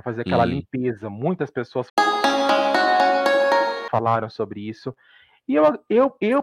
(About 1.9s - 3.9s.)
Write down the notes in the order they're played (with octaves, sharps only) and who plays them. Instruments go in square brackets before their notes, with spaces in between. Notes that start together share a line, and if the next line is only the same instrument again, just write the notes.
[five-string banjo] G#4
C#4
G#3
F#4
C#4
C#5
A#4